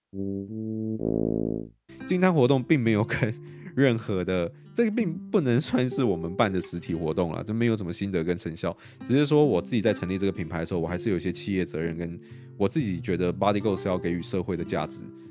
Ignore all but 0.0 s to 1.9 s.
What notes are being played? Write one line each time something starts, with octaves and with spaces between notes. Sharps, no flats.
G2
A2
A1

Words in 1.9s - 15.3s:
净摊活动并没有跟任何的，这个并不能算是我们办的实体活动了，就没有什么心得跟成效。只是说我自己在成立这个品牌的时候，我还是有一些企业责任，跟 我自己觉得 BodyGo 是要给予社会的价值